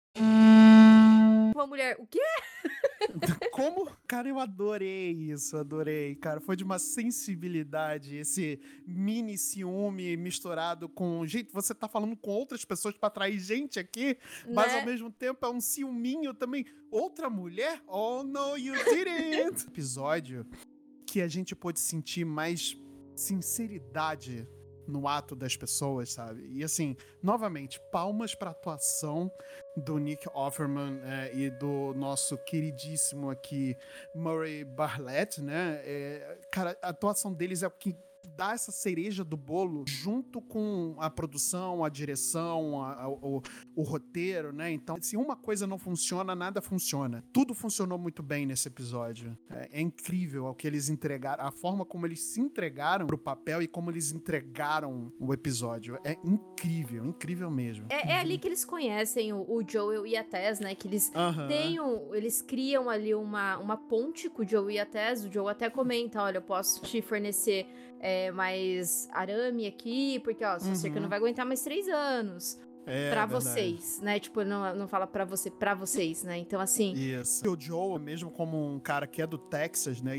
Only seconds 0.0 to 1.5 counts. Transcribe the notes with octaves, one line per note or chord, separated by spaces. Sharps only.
A3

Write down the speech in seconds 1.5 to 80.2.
com uma mulher. O quê? Como? Cara, eu adorei isso, adorei. Cara, foi de uma sensibilidade, esse mini ciúme misturado com. Gente, você tá falando com outras pessoas para atrair gente aqui? Mas né? ao mesmo tempo é um ciúminho também. Outra mulher? Oh, no, you didn't! Episódio que a gente pôde sentir mais sinceridade no ato das pessoas, sabe? E assim, novamente, palmas para a atuação do Nick Offerman é, e do nosso queridíssimo aqui Murray Bartlett, né? É, cara, a atuação deles é o que dá essa cereja do bolo junto com a produção, a direção, a, a, o, o, roteiro, né? Então, se uma coisa não funciona, nada funciona. Tudo funcionou muito bem nesse episódio. É, é incrível o que eles entregaram, a forma como eles se entregaram pro papel e como eles entregaram o episódio. É incrível, incrível mesmo. É, é ali que eles conhecem o, o, Joel e a Tess, né? Que eles uhum. têm um, eles criam ali uma, uma ponte com o Joel e a Tess. O Joel até comenta, olha, eu posso te fornecer é, mais arame aqui, porque, ó, sua uhum. cerca não vai aguentar mais três anos. É, para vocês, né? Tipo, não, não fala para você, para vocês, né? Então, assim. Isso. O Joe, mesmo como um cara que é do Texas, né?